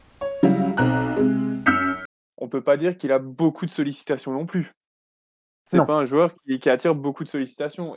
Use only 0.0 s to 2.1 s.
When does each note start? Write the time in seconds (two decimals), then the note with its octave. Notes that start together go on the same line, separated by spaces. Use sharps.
0.21 C#5
0.43 C#3 F#3 G3 E4 F#4
0.77 B1 C4 A#5 F#6
1.17 C3 G#3
1.66 F#2 E6 F6 G6 B6 C#7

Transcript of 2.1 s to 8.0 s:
on peut pas dire qu'il a beaucoup de sollicitations non plus. C'est pas un joueur qui, qui attire beaucoup de sollicitations.